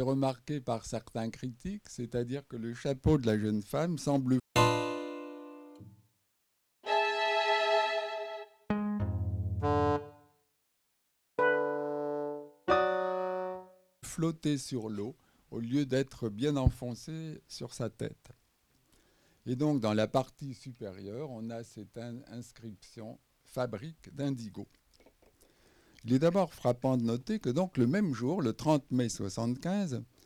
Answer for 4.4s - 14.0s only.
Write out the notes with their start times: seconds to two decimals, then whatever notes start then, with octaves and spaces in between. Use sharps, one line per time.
4.56 D4 F4 B4 D#5 A5 C6
6.87 G#4 E5 A5
8.70 G#3
9.00 F2 G#2
9.62 D3
11.39 D3 B4
12.68 F#3 F#4 D5 D#6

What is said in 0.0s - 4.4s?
remarqué par certains critiques, c'est-à-dire que le chapeau de la jeune femme semble